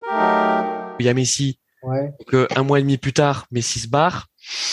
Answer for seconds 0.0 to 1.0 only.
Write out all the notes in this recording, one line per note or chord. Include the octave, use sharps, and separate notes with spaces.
F#3 A3 D#4 G4 A#4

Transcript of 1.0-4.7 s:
il y a Messi, Ouais. que un mois et demi plus tard, Messi se barre.